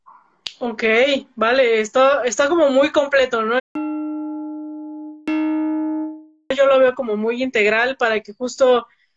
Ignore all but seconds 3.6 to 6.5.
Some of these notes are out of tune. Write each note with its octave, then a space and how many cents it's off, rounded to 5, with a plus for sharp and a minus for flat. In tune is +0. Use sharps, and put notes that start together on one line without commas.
D#4 -35
D#4 +0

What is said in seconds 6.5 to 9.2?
Yo lo veo como muy integral para que justo,